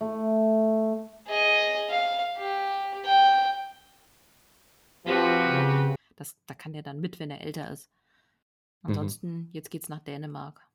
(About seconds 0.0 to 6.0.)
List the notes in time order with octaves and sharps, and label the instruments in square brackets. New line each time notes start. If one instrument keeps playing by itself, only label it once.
[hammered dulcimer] A3
[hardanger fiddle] G#4 D#5
F5
G4
G5
[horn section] F3 [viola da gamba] C4 F#4 B4 [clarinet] G4
[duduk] C#3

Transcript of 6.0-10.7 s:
Das da kann der dann mit, wenn er älter ist. Mhm. Ansonsten jetzt geht's nach Dänemark.